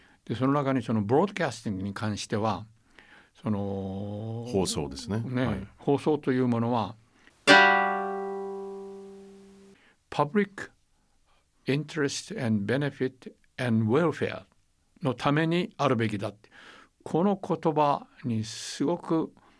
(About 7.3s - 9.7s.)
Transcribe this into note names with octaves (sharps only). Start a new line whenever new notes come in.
G3 F#4 G4 D5 F5